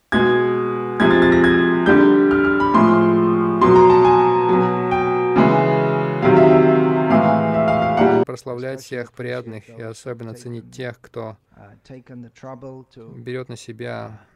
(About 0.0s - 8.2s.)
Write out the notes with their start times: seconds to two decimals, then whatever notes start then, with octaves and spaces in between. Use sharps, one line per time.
0.12 B2 G#3 G#6
1.00 C3 F3 G#3 G#6
1.11 A6
1.22 A6
1.32 A#6
1.44 G#6
1.86 D3 G3 G6
2.31 F6
2.45 F6
2.60 B5
2.74 A2 F3 G#3 C6
3.61 B2 F#3 C6
3.76 A#5
3.90 A5
4.05 G#5
4.49 B2 F#3
4.91 G5
5.36 C#3 E3 G#3
6.22 C3 D#3 F#3 F5
6.37 E5
6.51 E5
7.09 A2 E3 G#3 F5
7.54 E5
7.68 F5
7.82 F5
7.97 A#2 G3 F#5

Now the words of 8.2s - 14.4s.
прославлять всех преданных и особенно ценить тех, кто uh, берет на себя